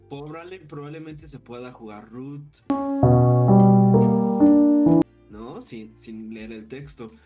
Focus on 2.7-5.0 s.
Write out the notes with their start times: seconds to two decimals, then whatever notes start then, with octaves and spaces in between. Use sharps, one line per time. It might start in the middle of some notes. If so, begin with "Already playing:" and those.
Already playing: C#4
3.03 B2
3.48 G3
3.94 A#3
4.40 D4
4.86 E3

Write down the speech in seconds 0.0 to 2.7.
Probable- probablemente se pueda jugar root,